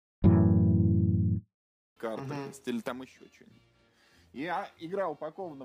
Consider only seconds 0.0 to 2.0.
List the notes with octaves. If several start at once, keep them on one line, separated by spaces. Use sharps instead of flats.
F#2 A2 E3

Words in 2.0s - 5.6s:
картах uh-huh. есть, или там еще что-нибудь. А, игра упакована